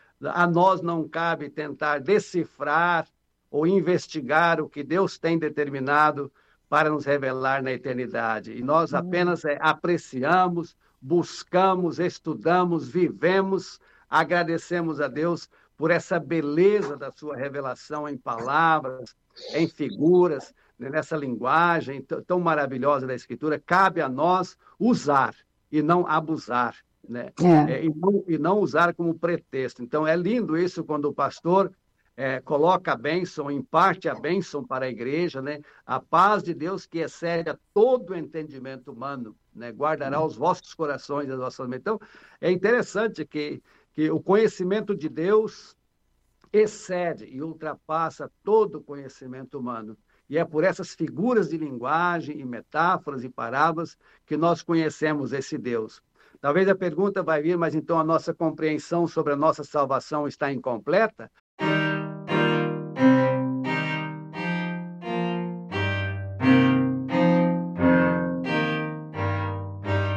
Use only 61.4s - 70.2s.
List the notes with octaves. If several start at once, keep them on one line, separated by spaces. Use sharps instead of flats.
D#3 G3 D#4 G4
D#3 G3 A#3 F4
C3 G3 C4
D#3 G3 D#4 G4
F3 D#4 G4
F3 A#3 F4
G2 G3 D#4 G4
C3 D#3 A#3 G4
F3 C4 D#4
F2 C3 D#3
D#3 A#3 G4
G2 D#3 G3 A#3
G2 G3 D#4 G4